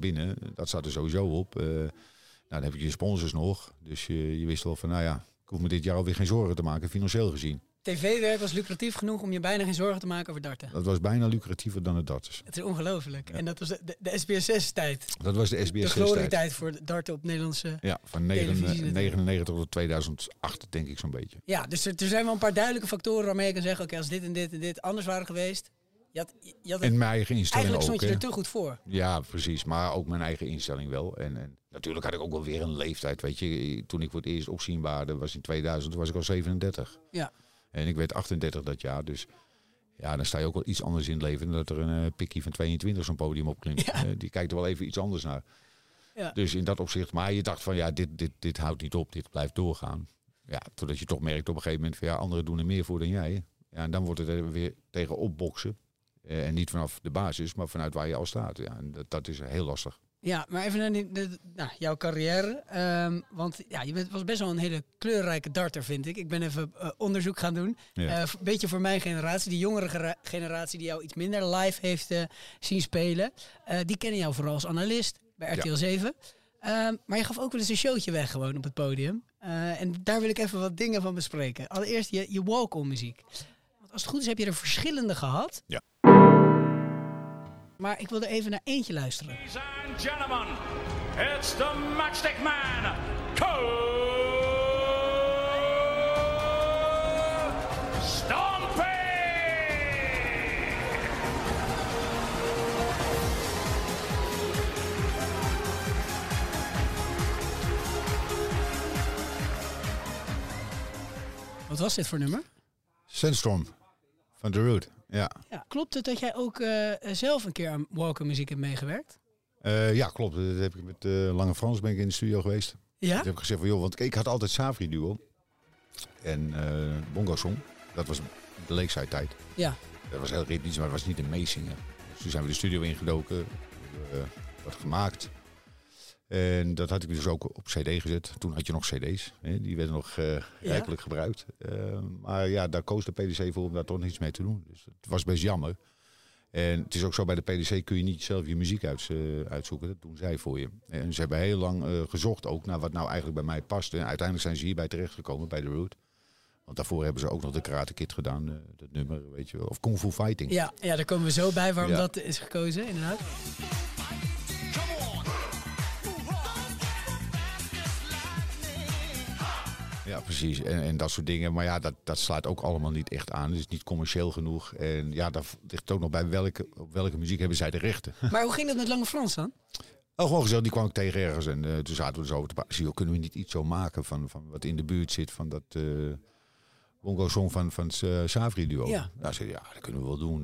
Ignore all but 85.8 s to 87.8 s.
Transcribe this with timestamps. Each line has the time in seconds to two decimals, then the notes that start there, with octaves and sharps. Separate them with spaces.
86.04 B2 D#3 G3 A3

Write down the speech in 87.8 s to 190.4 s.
Maar ik wil er even naar eentje luisteren. Ladies and gentlemen, it's the matchstick man, Cole Stompy! Wat was dit voor nummer? Sandstorm van The Root. Ja. Ja. Klopt het dat jij ook eh, zelf een keer aan walk-on muziek hebt meegewerkt? Eh, ja, klopt. Dat heb ik met eh, Lange Frans ben ik in de studio geweest. Ja? Toen heb ik gezegd van joh, want ik had altijd Savri duo. En Bongo Song. Dat was de Lakeside tijd. Ja. Dat was heel ritmisch, maar het was niet een meezingen. Dus toen zijn we de studio ingedoken. wat gemaakt. En dat had ik dus ook op cd gezet. Toen had je nog cd's. Hè? Die werden nog rijkelijk gebruikt. Eh, maar ja, daar koos de PDC voor om daar toch niets mee te doen. Dus het was best jammer. En het is ook zo, bij de PDC kun je niet zelf je muziek uit, eh, uitzoeken. Dat doen zij voor je. En ze hebben heel lang gezocht ook naar wat nou eigenlijk bij mij past. En uiteindelijk zijn ze hierbij terechtgekomen, bij The Root. Want daarvoor hebben ze ook nog de Karate Kid gedaan. dat nummer, weet je wel. Of Kung Fu Fighting. Ja, ja, daar komen we zo bij waarom Ja. dat is gekozen, inderdaad. Ja, precies. En, en dat soort dingen. Maar ja, dat, dat slaat ook allemaal niet echt aan. Het is niet commercieel genoeg. En ja, daar ligt ook nog bij welke, op welke muziek hebben zij de rechten. Maar hoe ging dat met Lange Frans dan? Oh, gewoon gezellig. Die kwam ik tegen ergens. En eh, toen zaten we dus over te praten. Zie je, kunnen we niet iets zo maken van, van wat in de buurt zit van dat eh bongo song van, van het eh, Savri duo? Ja. Nou, zei, ja, dat kunnen we wel doen.